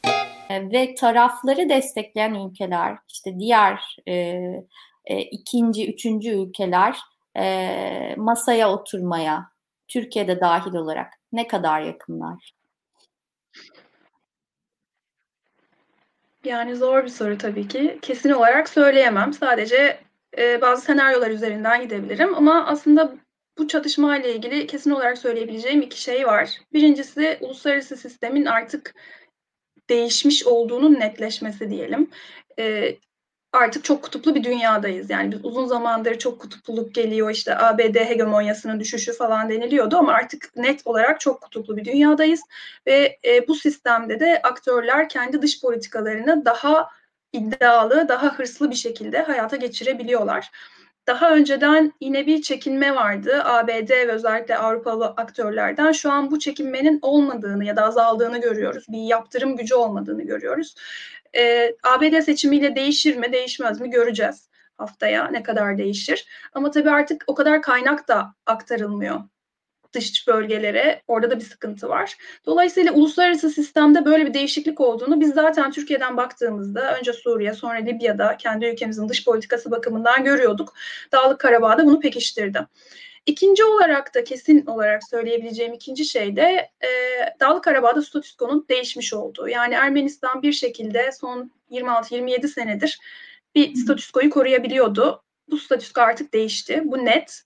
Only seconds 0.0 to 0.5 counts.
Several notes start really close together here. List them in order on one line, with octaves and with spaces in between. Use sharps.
G5 G#4 F5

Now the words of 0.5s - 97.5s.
ve tarafları destekleyen ülkeler, işte diğer e, e, ikinci, üçüncü ülkeler e, masaya oturmaya, Türkiye'de dahil olarak ne kadar yakınlar? Yani zor bir soru tabii ki. Kesin olarak söyleyemem. Sadece e, bazı senaryolar üzerinden gidebilirim. Ama aslında bu çatışma ile ilgili kesin olarak söyleyebileceğim iki şey var. Birincisi uluslararası sistemin artık değişmiş olduğunun netleşmesi diyelim. E, artık çok kutuplu bir dünyadayız. Yani biz uzun zamandır çok kutupluluk geliyor işte ABD hegemonyasının düşüşü falan deniliyordu ama artık net olarak çok kutuplu bir dünyadayız ve e, bu sistemde de aktörler kendi dış politikalarını daha iddialı, daha hırslı bir şekilde hayata geçirebiliyorlar. Daha önceden yine bir çekinme vardı ABD ve özellikle Avrupalı aktörlerden. Şu an bu çekinmenin olmadığını ya da azaldığını görüyoruz. Bir yaptırım gücü olmadığını görüyoruz. Ee, ABD seçimiyle değişir mi, değişmez mi göreceğiz haftaya ne kadar değişir. Ama tabii artık o kadar kaynak da aktarılmıyor dış bölgelere. Orada da bir sıkıntı var. Dolayısıyla uluslararası sistemde böyle bir değişiklik olduğunu biz zaten Türkiye'den baktığımızda önce Suriye sonra Libya'da kendi ülkemizin dış politikası bakımından görüyorduk. Dağlık Karabağ'da bunu pekiştirdi. İkinci olarak da kesin olarak söyleyebileceğim ikinci şey de e, Dağlık Karabağ'da statüskonun değişmiş olduğu. Yani Ermenistan bir şekilde son 26-27 senedir bir statüskoyu koruyabiliyordu. Bu statüsko artık değişti. Bu net.